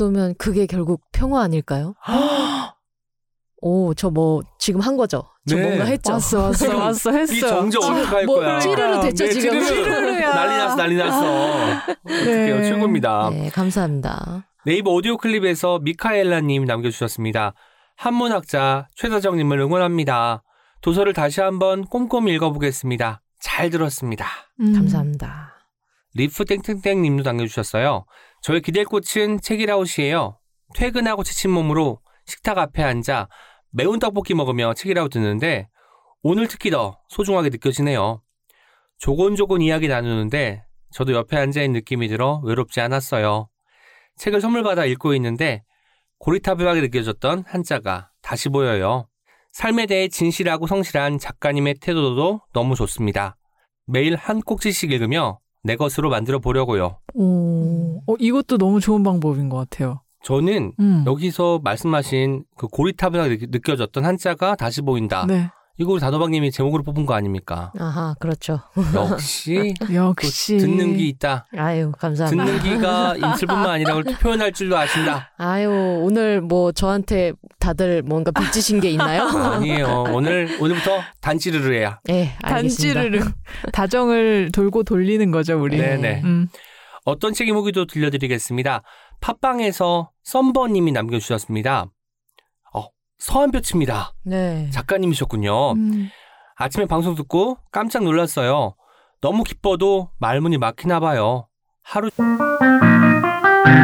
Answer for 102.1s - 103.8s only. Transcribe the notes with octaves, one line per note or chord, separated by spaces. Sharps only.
A#3
D4
C4
A#2 F3 D#4
D#4
F4
G4
C3 D#3